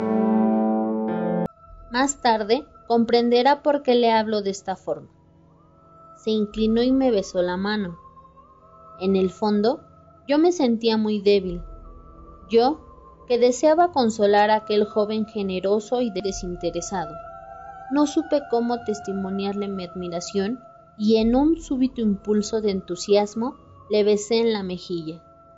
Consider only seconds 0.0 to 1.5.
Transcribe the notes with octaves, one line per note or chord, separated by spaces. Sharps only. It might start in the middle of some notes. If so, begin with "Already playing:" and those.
Already playing: A2 G3 A3
A2
F3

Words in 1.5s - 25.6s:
Más tarde comprenderá por qué le hablo de esta forma. Se inclinó y me besó la mano. En el fondo, yo me sentía muy débil. Yo, que deseaba consolar a aquel joven generoso y desinteresado. No supe cómo testimoniarle mi admiración y en un súbito impulso de entusiasmo le besé en la mejilla.